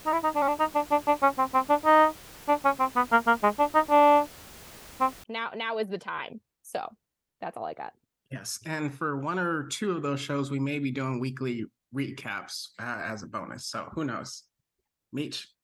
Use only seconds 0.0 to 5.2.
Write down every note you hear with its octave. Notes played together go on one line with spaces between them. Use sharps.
D#4
E4
D#4
D4
C#4
D4
D#4
D4
D4
D4
C#4
C4
C4
D4
D#4
D4
C#4
C4
B3
A#3
A#3
G#3
D4
D#4
D4
C4